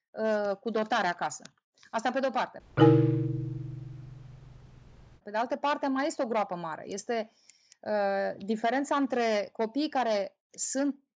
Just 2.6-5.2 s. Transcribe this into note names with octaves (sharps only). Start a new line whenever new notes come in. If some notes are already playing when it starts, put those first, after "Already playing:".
B2 D3 D#4 E4 A#4 G#5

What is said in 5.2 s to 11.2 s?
Pe de altă parte, mai este o groapă mare. Este uh, diferența între copiii care sunt